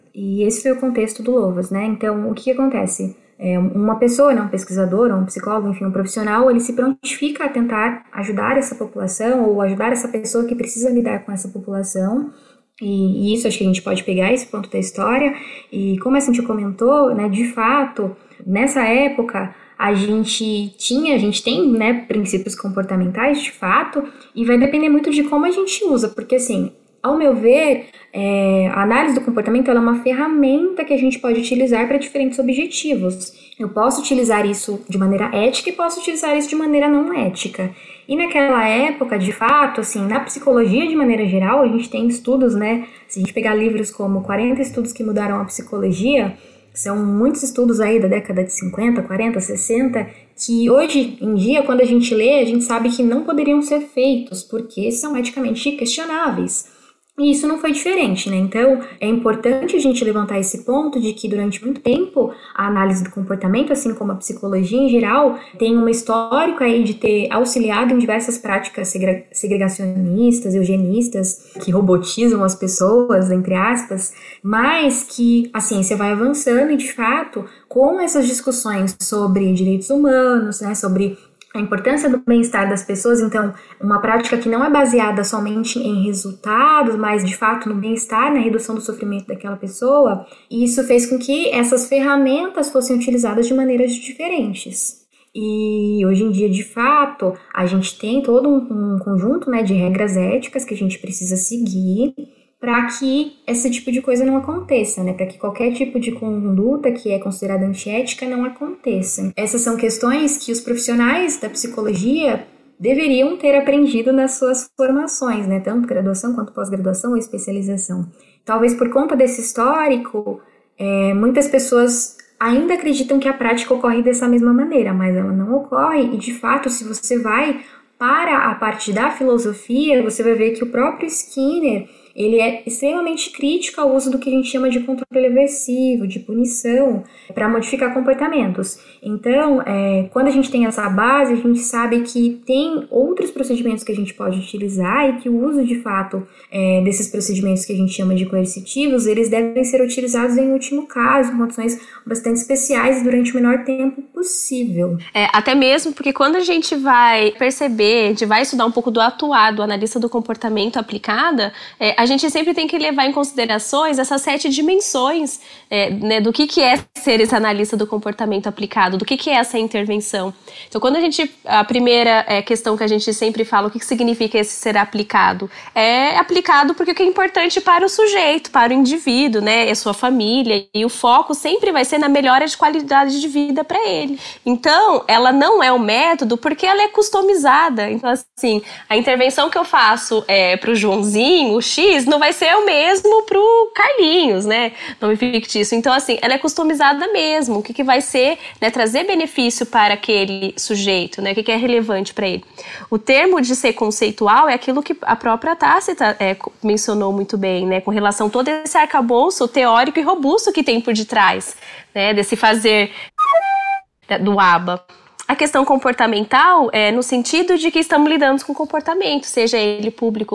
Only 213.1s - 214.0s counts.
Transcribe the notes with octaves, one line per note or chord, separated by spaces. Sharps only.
D#6
C#6
E5
G5